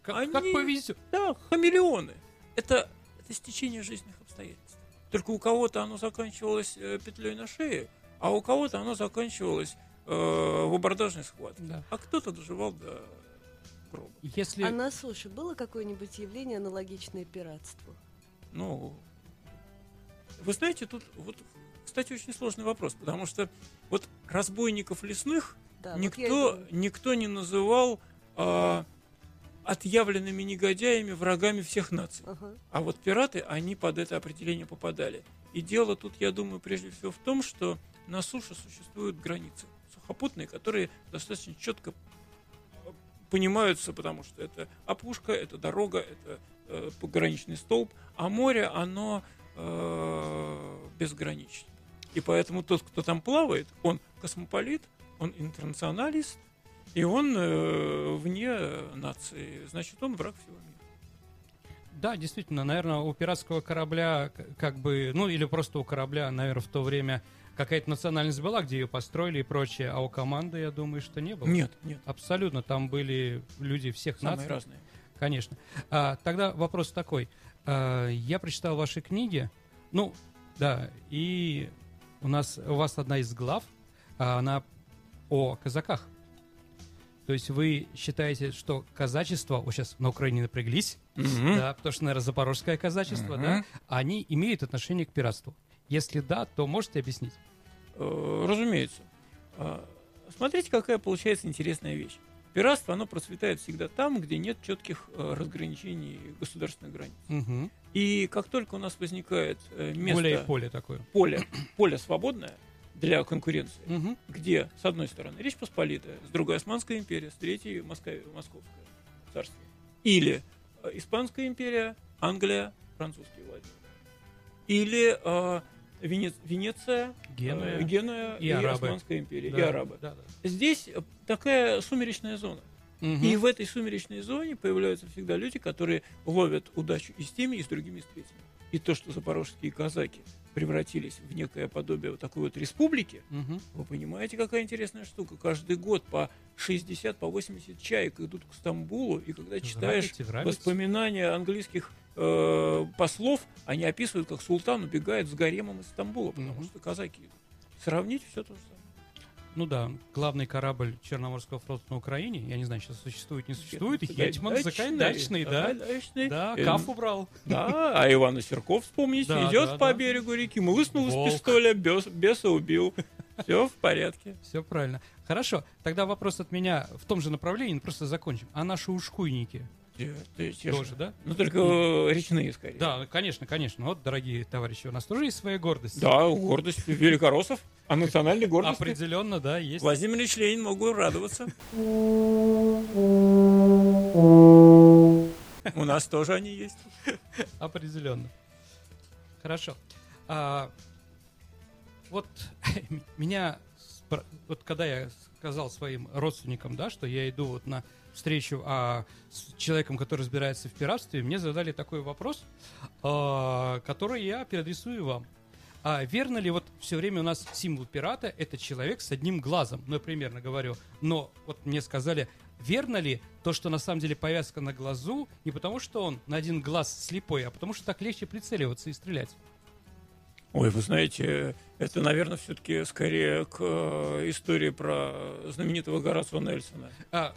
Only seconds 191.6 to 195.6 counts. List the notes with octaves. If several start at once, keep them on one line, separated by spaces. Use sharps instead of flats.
A3
G3
E3